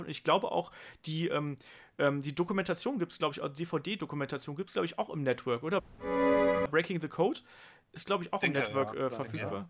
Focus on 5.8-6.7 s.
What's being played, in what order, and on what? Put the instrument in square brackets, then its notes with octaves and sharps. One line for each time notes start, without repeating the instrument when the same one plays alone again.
[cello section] F#3 C#4 G#4 B4 D5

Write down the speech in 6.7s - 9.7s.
Breaking the Code ist, glaube ich, auch Denke, im Network ja, äh, verfügbar.